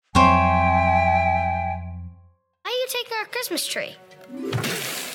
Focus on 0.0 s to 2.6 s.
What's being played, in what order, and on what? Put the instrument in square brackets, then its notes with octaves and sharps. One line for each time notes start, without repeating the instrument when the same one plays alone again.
[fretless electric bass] F2 F#3 C4 [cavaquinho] C5 C#5 [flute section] E5 G5 G#5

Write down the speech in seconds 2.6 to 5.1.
are you taking our Christmas tree?